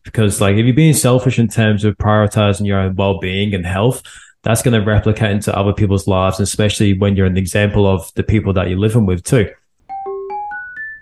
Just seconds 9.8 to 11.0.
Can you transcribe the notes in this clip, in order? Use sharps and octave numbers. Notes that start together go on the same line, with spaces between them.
G5
G4
G#5
F#6
A6